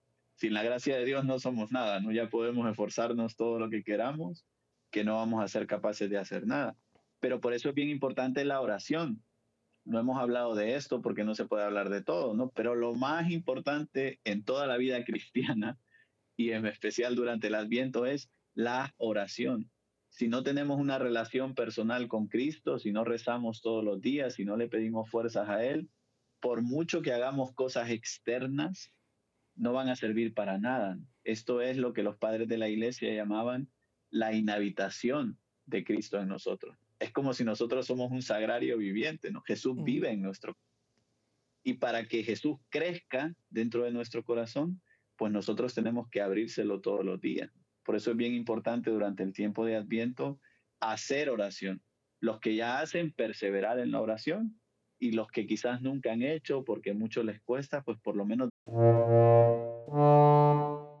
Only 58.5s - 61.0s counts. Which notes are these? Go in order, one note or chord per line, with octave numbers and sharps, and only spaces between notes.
A#2
A#2
D3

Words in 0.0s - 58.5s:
Sin la gracia de Dios no somos nada, ¿no? ya podemos esforzarnos todo lo que queramos, que no vamos a ser capaces de hacer nada. Pero por eso es bien importante la oración. No hemos hablado de esto porque no se puede hablar de todo, ¿no? Pero lo más importante en toda la vida cristiana y en especial durante el Adviento es la oración. Si no tenemos una relación personal con Cristo, si no rezamos todos los días, si no le pedimos fuerzas a Él, por mucho que hagamos cosas externas, no van a servir para nada. Esto es lo que los padres de la iglesia llamaban la inhabitación de Cristo en nosotros. Es como si nosotros somos un sagrario viviente, ¿no? Jesús vive en nuestro y para que Jesús crezca dentro de nuestro corazón, pues nosotros tenemos que abrírselo todos los días. Por eso es bien importante durante el tiempo de Adviento hacer oración. Los que ya hacen, perseverar en la oración y los que quizás nunca han hecho porque mucho les cuesta, pues por lo menos